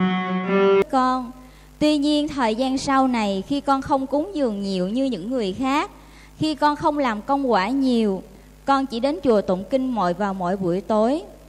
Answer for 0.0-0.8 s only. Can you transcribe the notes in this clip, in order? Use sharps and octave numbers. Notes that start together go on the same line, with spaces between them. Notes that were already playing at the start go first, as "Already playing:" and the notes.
Already playing: F#3
G3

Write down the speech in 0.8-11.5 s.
con. Tuy nhiên thời gian sau này khi con không cúng dường nhiều như những người khác Khi con không làm công quả nhiều con chỉ đến chùa tụng kinh mọi vào mỗi buổi tối.